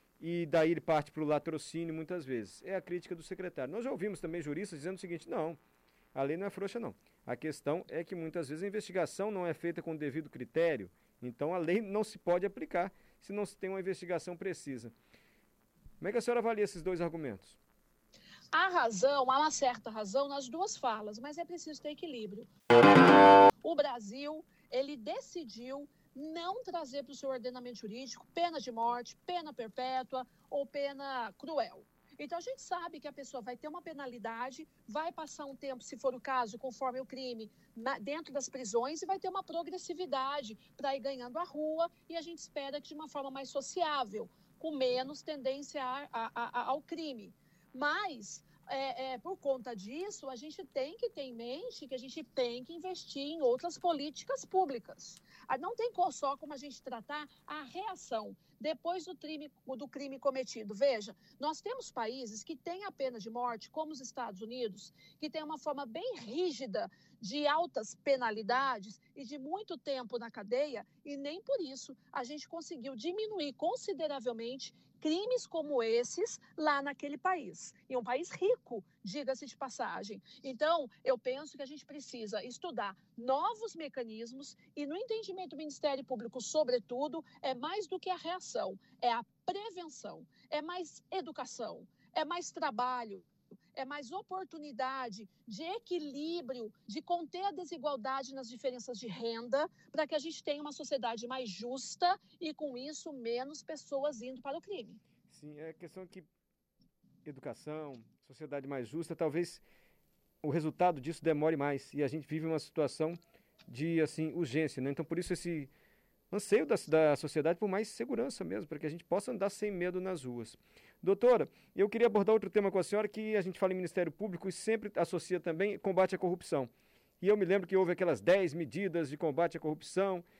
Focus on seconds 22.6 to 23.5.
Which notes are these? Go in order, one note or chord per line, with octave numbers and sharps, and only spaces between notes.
A#2
G2
F2
G2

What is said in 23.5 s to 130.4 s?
O Brasil, ele decidiu não trazer para o seu ordenamento jurídico pena de morte, pena perpétua ou pena cruel. Então a gente sabe que a pessoa vai ter uma penalidade, vai passar um tempo, se for o caso, conforme o crime, na, dentro das prisões e vai ter uma progressividade para ir ganhando a rua e a gente espera que de uma forma mais sociável, com menos tendência a, a, a, ao crime. Mas é, é, por conta disso, a gente tem que ter em mente que a gente tem que investir em outras políticas públicas. Ah, não tem só como a gente tratar a reação depois do crime, do crime cometido. Veja, nós temos países que têm a pena de morte, como os Estados Unidos, que tem uma forma bem rígida de altas penalidades e de muito tempo na cadeia, e nem por isso a gente conseguiu diminuir consideravelmente crimes como esses lá naquele país. E um país rico, diga-se de passagem. Então, eu penso que a gente precisa estudar novos mecanismos e, no entendimento do Ministério Público, sobretudo, é mais do que a reação, é a prevenção, é mais educação, é mais trabalho, é mais oportunidade de equilíbrio, de conter a desigualdade nas diferenças de renda, para que a gente tenha uma sociedade mais justa e, com isso, menos pessoas indo para o crime. Sim, é questão que educação, sociedade mais justa, talvez o resultado disso demore mais e a gente vive uma situação de assim urgência, né? Então por isso esse anseio da, da sociedade por mais segurança mesmo, para que a gente possa andar sem medo nas ruas. Doutora, eu queria abordar outro tema com a senhora que a gente fala em Ministério Público e sempre associa também combate à corrupção. E eu me lembro que houve aquelas 10 medidas de combate à corrupção,